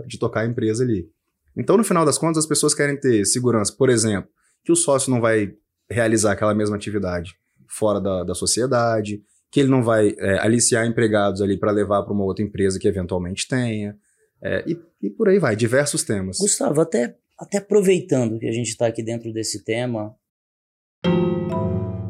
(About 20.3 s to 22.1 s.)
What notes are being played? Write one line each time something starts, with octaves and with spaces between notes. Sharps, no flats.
F2 G#2 D#3 F3 A3 F4 F#4 C5
F#2 A2 E5 B5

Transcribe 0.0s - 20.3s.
de tocar a empresa ali. Então, no final das contas, as pessoas querem ter segurança, por exemplo, que o sócio não vai realizar aquela mesma atividade fora da, da sociedade, que ele não vai é, aliciar empregados ali para levar para uma outra empresa que eventualmente tenha, é, e, e, por aí vai, diversos temas. Gustavo, até, até aproveitando que a gente está aqui dentro desse tema,